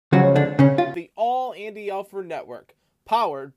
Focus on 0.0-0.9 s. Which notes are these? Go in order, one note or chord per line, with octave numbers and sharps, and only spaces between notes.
C#2 C#3 F3 F#3 F#4
D3 D4
C#3 C#4
F4